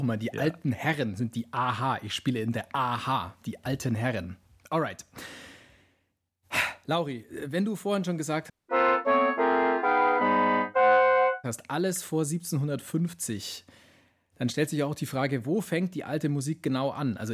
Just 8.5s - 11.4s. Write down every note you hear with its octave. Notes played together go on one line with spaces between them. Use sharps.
A#3 C4 F4 A4 B4 C5
A3 B3 C4 C#5
A3 C4 F4 G4 G#4 A#4
B3 D#4 G#4 B4 F5 G5
G#2 G3 B3 D#4 B5
C5 F#5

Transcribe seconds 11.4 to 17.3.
hast, alles vor 1750, dann stellt sich auch die Frage, wo fängt die alte Musik genau an? Also